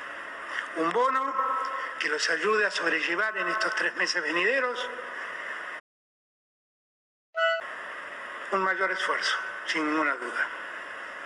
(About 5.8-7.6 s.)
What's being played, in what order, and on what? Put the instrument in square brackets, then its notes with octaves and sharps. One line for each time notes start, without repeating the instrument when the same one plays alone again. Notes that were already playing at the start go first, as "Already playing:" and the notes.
[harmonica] E5 [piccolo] F#6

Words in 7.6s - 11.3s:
un mayor esfuerzo, sin ninguna duda.